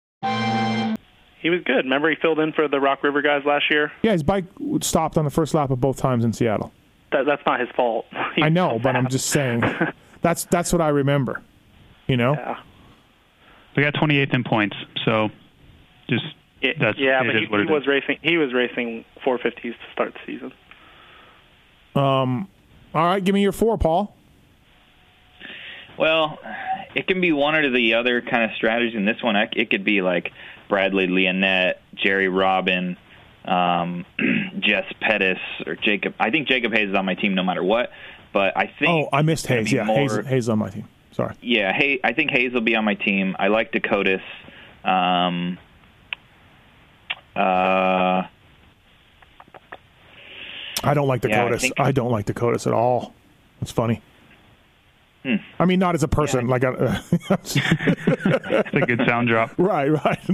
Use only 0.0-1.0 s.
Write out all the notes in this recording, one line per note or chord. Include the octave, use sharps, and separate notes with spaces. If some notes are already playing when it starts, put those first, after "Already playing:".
A#2 A3 B4 G5 C6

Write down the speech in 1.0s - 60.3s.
He was good. Remember he filled in for the Rock River guys last year. Yeah, his bike stopped on the first lap of both times in Seattle. That that's not his fault. He I know, but I'm just saying. That's that's what I remember. You know. Yeah. We got 28th in points, so just Yeah, That's- yeah, it but is he, what he it was is. racing. He was racing 450s to start the season. Um. All right, give me your four, Paul. Well, it can be one or the other kind of strategy. In this one, I- it could be like Bradley Lionnet, Jerry Robin, um, Jess Pettis, or Jacob. I think Jacob Hayes is on my team no matter what. But I think Oh, I missed it's Hayes. Yeah, more- Hayes, Hayes on my team. Sorry. Yeah, hey, I think Hayes will be on my team. I like Decotis. Um, uh, I don't like Yeah, I Decotis. think- I, don't like Decotis at all. It's funny. Hmm. I mean, not as a person. Like, a, it's a good sound drop. right, right.